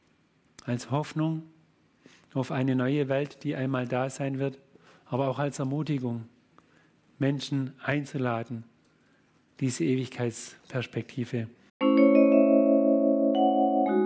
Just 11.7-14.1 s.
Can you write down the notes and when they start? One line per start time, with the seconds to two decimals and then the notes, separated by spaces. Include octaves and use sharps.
11.81 A3 C#4 E4 C5
11.97 C#5
12.15 D#5
12.32 E5
13.35 F#5
13.86 G#3 D#4 F#4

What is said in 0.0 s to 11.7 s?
als Hoffnung auf eine neue Welt, die einmal da sein wird, aber auch als Ermutigung, Menschen einzuladen, diese Ewigkeitsperspektive